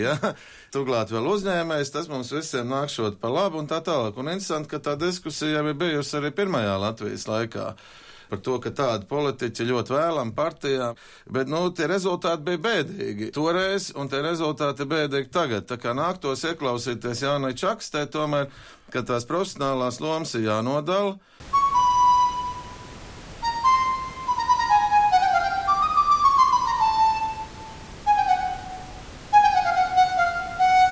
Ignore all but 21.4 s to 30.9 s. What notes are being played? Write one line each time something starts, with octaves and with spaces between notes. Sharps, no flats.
C#6
B5
A#5
C6
B5
A#5
B5
A#5
G#5
G#5
F#5
G5
F5
G5
D6
D#6
D6
D6
C#6
C6
B5
A#5
A5
G#5
G5
F#5
G#5
G5
F#5
F5
F#5
F#5
F5
F#5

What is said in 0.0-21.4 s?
Ja? Turklāt vēl uzņēmējs, tas mums visiem nākšot pa labu un tā tālāk. Un interesanti, ka tā diskusija jau ir bijusi arī pirmajā Latvijas laikā par to, ka tādi politiķi ļoti vēlam partijā, bet, nu, tie rezultāti bija bēdīgi toreiz, un tie rezultāti bēdīgi tagad. Tā kā nāktos ieklausīties Jānai Čakstē, tomēr, ka tās profesionālās lomas ir jānodala